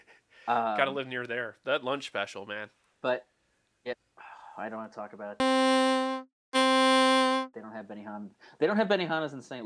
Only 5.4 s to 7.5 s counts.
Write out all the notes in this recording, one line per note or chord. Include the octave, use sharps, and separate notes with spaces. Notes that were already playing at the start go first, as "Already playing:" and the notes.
Already playing: C4
C4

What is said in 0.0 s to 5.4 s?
um, Gotta live near there. That lunch special, man. But yeah, I don't want to talk about it.